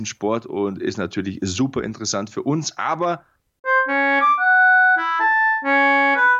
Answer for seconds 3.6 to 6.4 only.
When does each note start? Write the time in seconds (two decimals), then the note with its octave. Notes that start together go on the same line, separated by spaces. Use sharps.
3.66 C5
3.88 C#4
4.21 D6
4.39 F#5
4.98 E4
5.20 A5
5.64 C#4
6.16 B4